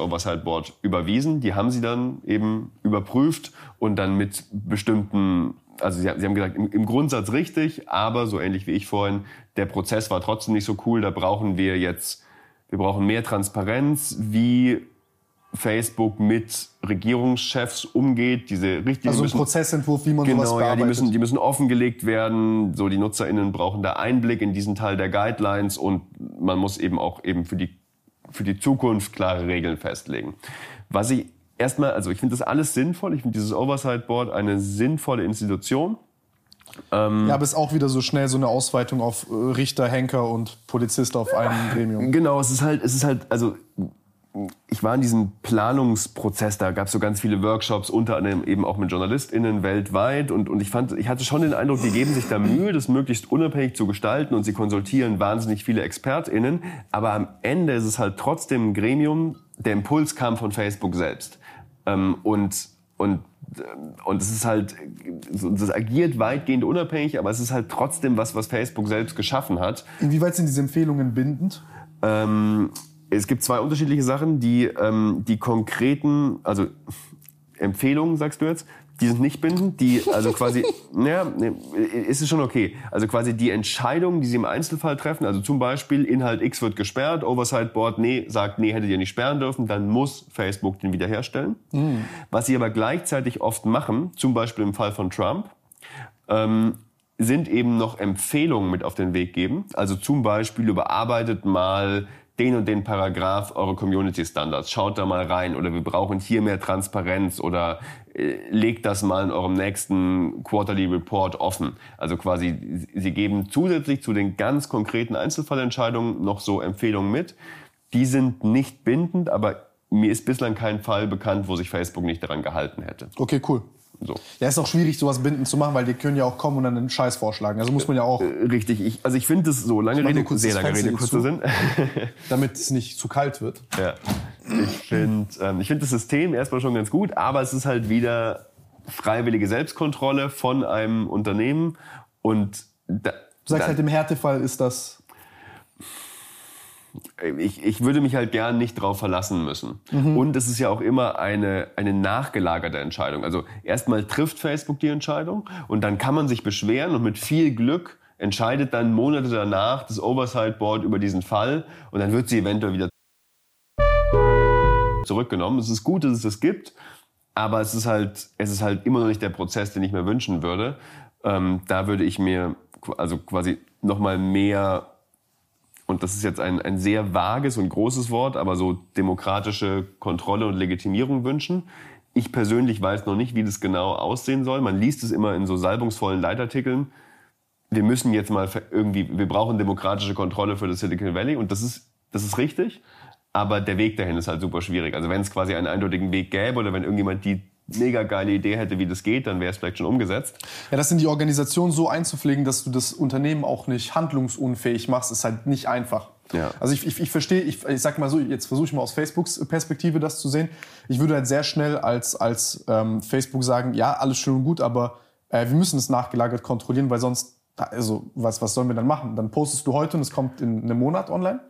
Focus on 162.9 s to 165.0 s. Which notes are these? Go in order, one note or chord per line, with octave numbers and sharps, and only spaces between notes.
E1 D5
A#2 G#4 B4
G1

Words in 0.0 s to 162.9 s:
Oversight Board überwiesen. Die haben sie dann eben überprüft und dann mit bestimmten, also sie, haben gesagt, im, Grundsatz richtig, aber so ähnlich wie ich vorhin, der Prozess war trotzdem nicht so cool. Da brauchen wir jetzt, wir brauchen mehr Transparenz, wie Facebook mit Regierungschefs umgeht. Diese richtigen also ein Prozessentwurf, wie man genau, sowas bearbeitet. Ja, die müssen, die müssen offengelegt werden. So die NutzerInnen brauchen da Einblick in diesen Teil der Guidelines und man muss eben auch eben für die für die Zukunft klare Regeln festlegen. Was ich erstmal, also ich finde das alles sinnvoll. Ich finde dieses Oversight Board eine sinnvolle Institution. Ähm, ja, aber es ist auch wieder so schnell so eine Ausweitung auf äh, Richter, Henker und Polizist auf einem Gremium. Genau, es ist halt, es ist halt, also ich war in diesem Planungsprozess, da gab es so ganz viele Workshops, unter anderem eben auch mit JournalistInnen weltweit und, und ich fand, ich hatte schon den Eindruck, die geben sich da Mühe, das möglichst unabhängig zu gestalten und sie konsultieren wahnsinnig viele ExpertInnen, aber am Ende ist es halt trotzdem ein Gremium, der Impuls kam von Facebook selbst. Ähm, und, und und es ist halt, das agiert weitgehend unabhängig, aber es ist halt trotzdem was, was Facebook selbst geschaffen hat. Inwieweit sind diese Empfehlungen bindend? Ähm, es gibt zwei unterschiedliche Sachen, die ähm, die konkreten, also Empfehlungen, sagst du jetzt, die sind nicht bindend, die also quasi, naja, ist es schon okay. Also quasi die Entscheidungen, die sie im Einzelfall treffen, also zum Beispiel Inhalt X wird gesperrt, Oversight Board nee, sagt, nee, hättet ihr nicht sperren dürfen, dann muss Facebook den wiederherstellen. Mhm. Was sie aber gleichzeitig oft machen, zum Beispiel im Fall von Trump, ähm, sind eben noch Empfehlungen mit auf den Weg geben. Also zum Beispiel überarbeitet mal den und den Paragraph eure Community Standards. Schaut da mal rein oder wir brauchen hier mehr Transparenz oder äh, legt das mal in eurem nächsten Quarterly Report offen. Also quasi, sie geben zusätzlich zu den ganz konkreten Einzelfallentscheidungen noch so Empfehlungen mit. Die sind nicht bindend, aber mir ist bislang kein Fall bekannt, wo sich Facebook nicht daran gehalten hätte. Okay, cool. So. Ja, ist auch schwierig, sowas bindend zu machen, weil die können ja auch kommen und dann einen Scheiß vorschlagen. Also muss man ja auch. Äh, richtig. Ich, also ich finde es so lange Rede, sehr lange Rede, kurzer Sinn. damit es nicht zu kalt wird. Ja. Ich finde ähm, ich finde das System erstmal schon ganz gut, aber es ist halt wieder freiwillige Selbstkontrolle von einem Unternehmen und da, Du sagst halt, im Härtefall ist das ich, ich würde mich halt gern nicht drauf verlassen müssen. Mhm. Und es ist ja auch immer eine, eine nachgelagerte Entscheidung. Also erstmal trifft Facebook die Entscheidung und dann kann man sich beschweren und mit viel Glück entscheidet dann Monate danach das Oversight Board über diesen Fall und dann wird sie eventuell wieder